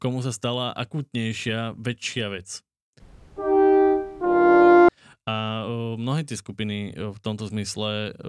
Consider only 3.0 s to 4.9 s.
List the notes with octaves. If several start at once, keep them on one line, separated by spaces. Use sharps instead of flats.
D#4 G4
G2 D#3 D4 F4